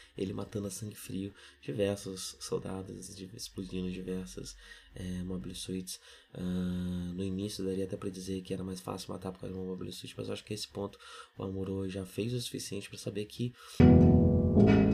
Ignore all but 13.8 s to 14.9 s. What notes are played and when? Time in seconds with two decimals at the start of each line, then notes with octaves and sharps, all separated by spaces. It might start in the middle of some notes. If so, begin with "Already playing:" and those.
Already playing: F#1 E2 B2 G#3 B3
14.55 A1 A2 E3 G#3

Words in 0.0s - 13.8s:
ele matando a sangue frio diversos soldados, explodindo diversas é, mobile suits. Uh, no início daria até para dizer que era mais fácil matar por causa de uma mobile suit, mas acho que esse ponto o Amuro já fez o suficiente para saber que